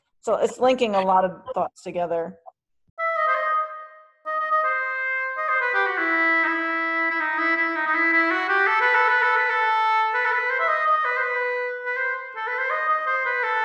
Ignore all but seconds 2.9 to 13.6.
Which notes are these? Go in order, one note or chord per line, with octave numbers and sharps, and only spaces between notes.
E5
D#5
C5
D#5
D#5
D#5
D#5
C5
D#5
C5
B4
G4
F#4
E4
D#4
E4
E4
D#4
E4
E4
D#4
D#4
E4
E4
F#4
G4
A4
B4
A4
B4
A4
B4
A4
B4
A4
B4
C5
E5
D#5
D#5
B4
C5
B4
B4
C5
A4
B4
C5
D#5
D#5
C5
B4
A4